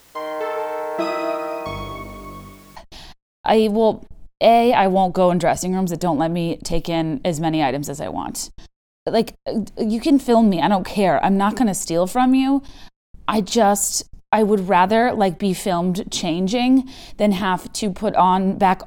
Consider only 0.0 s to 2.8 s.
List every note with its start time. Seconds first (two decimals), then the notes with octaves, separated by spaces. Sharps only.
0.15 D#3 C6
0.40 A4
0.98 E4 E5 D#6 D#7
1.66 G1 C#6